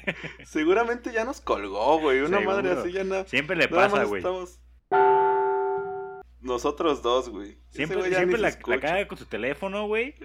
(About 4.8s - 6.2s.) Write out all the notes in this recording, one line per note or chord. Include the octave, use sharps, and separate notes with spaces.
G4 F#5 A5 F6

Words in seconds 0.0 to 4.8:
Seguramente ya nos colgó, güey. Una Seguro. madre así ya no. Siempre le nada pasa, güey. estamos